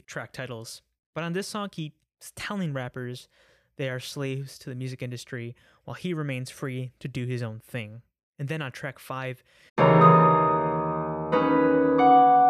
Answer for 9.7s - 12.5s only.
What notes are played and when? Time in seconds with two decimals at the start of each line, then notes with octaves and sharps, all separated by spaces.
9.78 D#2 C#3 E3 C#5 A#5
10.01 D#2 D#6
11.32 C#4 D#4 B4
11.98 F#5 D6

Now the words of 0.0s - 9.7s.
track titles. But on this song, he's telling rappers they are slaves to the music industry while he remains free to do his own thing. And then on track 5,